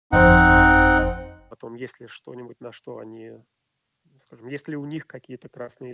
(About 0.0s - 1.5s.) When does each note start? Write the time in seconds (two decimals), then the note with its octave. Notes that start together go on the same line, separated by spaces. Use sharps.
0.12 G1 F2 C4 D#4 C5 F#5